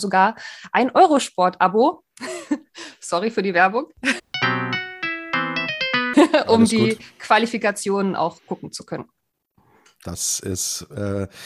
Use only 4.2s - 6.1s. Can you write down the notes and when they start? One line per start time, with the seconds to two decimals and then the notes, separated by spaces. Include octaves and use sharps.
4.34 F#5
4.42 B2 F#3 C4 G4 G5
4.73 F#4 F#5
5.03 E4 E5
5.33 E3 B3 C4 C5
5.56 E5
5.69 D#5
5.81 C5
5.94 B3 B4